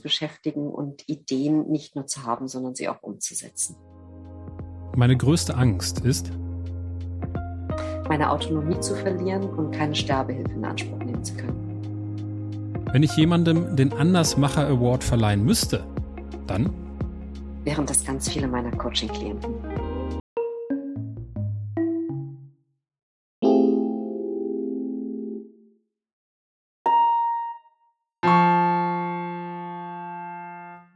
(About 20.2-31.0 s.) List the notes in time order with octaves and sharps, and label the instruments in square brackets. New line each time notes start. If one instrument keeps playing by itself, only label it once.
[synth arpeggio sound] A#4
C#4
A2
A#1
G#2
E4
C#3
[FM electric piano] A3 C4 E4 F4 G4 G#4
[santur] A#5
[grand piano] F3 C#6